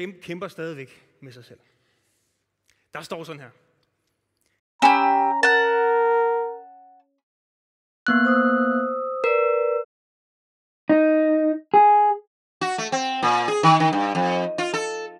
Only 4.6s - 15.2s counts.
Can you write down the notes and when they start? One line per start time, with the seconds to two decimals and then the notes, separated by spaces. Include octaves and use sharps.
4.82 C#4 G4 G#5 A#5 B5 E6
5.43 A#4 F#5 A5
8.07 A#3 B3 F#6
8.25 C5 D#6 E6
9.24 A#4 B4 D5
10.89 D#4
11.74 G#4
12.61 F#4
12.78 A3
12.92 C4
13.23 A#2
13.48 G#4
13.63 D#3
13.80 D#3
13.93 G2
14.15 F2
14.58 F4
14.74 A4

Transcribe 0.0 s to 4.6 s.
kæmper stadigvæk med sig selv. Der står sådan her.